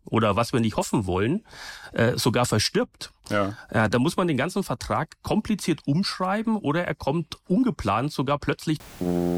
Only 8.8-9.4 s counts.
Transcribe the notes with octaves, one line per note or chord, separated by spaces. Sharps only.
F2